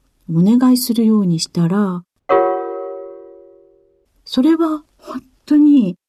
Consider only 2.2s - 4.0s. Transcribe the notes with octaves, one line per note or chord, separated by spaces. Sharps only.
F4 G4 A#4 C#5 F#5